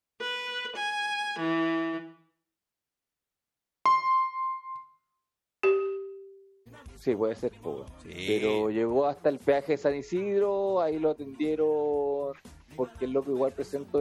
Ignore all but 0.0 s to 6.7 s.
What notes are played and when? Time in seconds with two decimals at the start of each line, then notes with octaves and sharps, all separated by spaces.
0.20 B4
0.76 G#5
1.38 E3
3.86 C6
5.63 G4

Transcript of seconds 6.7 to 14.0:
sí, puede ser, weón. Sí. Pero llegó hasta el peaje de San Isidro, ahí lo atendieron porque el loco igual presentó